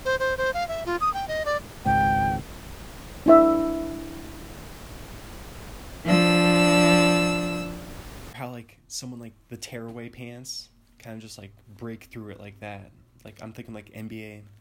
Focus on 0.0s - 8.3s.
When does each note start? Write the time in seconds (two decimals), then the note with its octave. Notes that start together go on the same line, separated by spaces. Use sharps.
0.05 C5
0.19 C5
0.38 C5
0.54 F5
0.68 E5
0.86 F4
1.01 D#6
1.14 G5
1.28 D#5
1.45 D5
1.85 G#1 C#2 G#2 G5
3.26 D4 E4 E5
6.05 F3 D4 E6